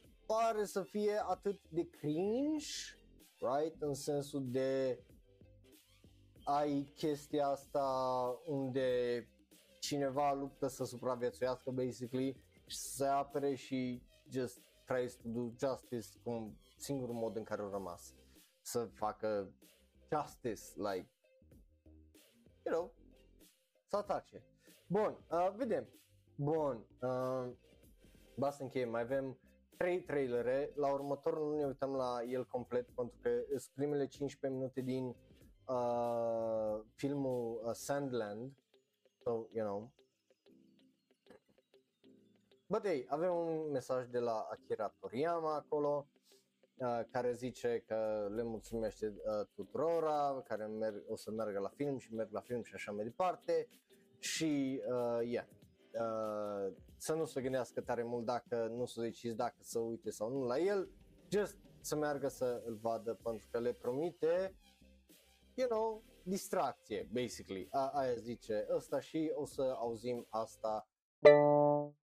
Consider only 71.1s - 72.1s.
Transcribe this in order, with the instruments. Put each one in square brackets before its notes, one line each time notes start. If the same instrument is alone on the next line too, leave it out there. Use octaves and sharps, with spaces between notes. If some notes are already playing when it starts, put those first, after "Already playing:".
[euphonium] D3 [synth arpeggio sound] A4 D5 B6